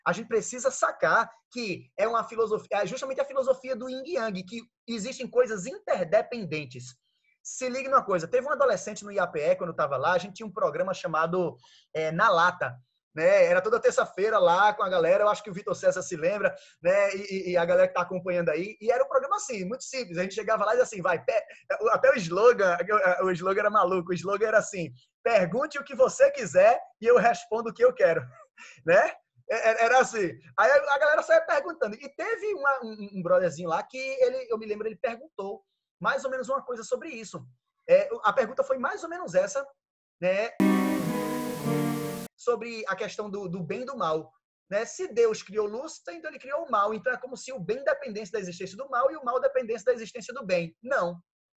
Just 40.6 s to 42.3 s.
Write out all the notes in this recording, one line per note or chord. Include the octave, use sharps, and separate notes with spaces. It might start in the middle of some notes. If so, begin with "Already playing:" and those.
Already playing: G3 C4 D#4 F#4
D#3 G#3 B3
D3 F#3 A#3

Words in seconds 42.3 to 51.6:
Sobre a questão do, do bem e do mal. Né? Se Deus criou luz, então ele criou o mal. Então é como se o bem dependesse da existência do mal e o mal dependesse da existência do bem. Não.